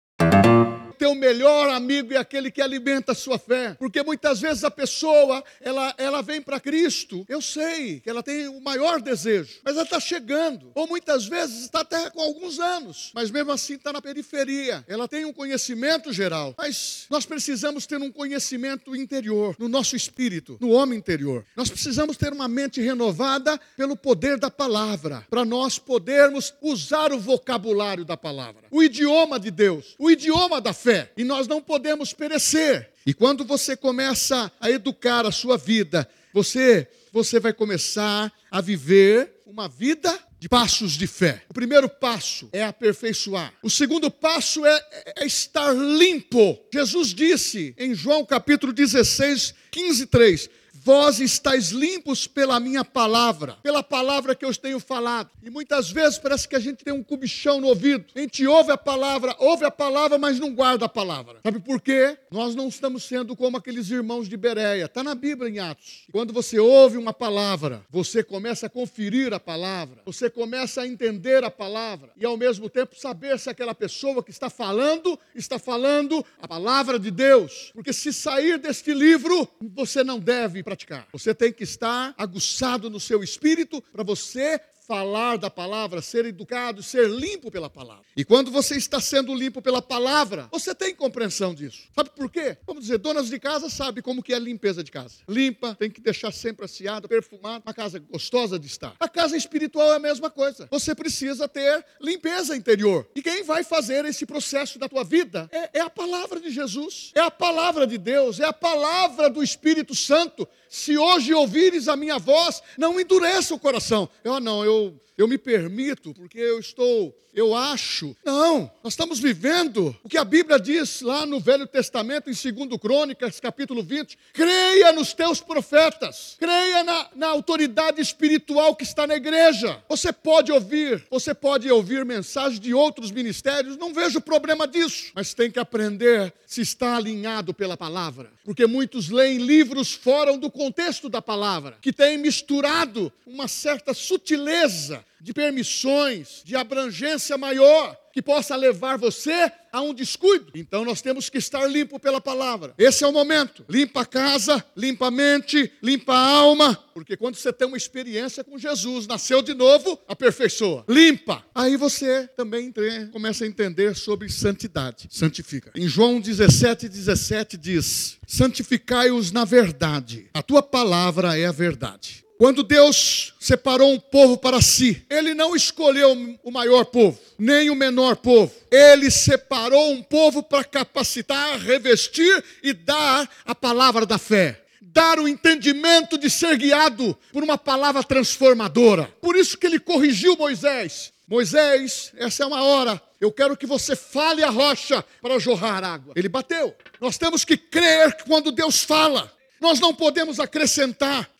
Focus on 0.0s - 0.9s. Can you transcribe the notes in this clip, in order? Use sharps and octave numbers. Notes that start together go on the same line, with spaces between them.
E2
G2
A#2